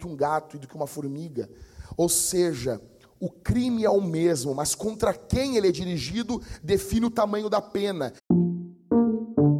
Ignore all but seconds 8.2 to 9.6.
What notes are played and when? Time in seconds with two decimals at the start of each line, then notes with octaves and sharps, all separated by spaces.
8.30 F3
8.91 A#3
9.06 A3
9.37 D3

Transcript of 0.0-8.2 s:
que um gato e do que uma formiga. Ou seja, o crime é o mesmo, mas contra quem ele é dirigido define o tamanho da pena.